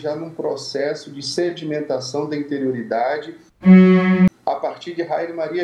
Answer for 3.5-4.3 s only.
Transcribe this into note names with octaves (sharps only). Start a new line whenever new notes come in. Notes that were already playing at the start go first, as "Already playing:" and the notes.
F#3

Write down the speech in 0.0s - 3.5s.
já num processo de sedimentação da interioridade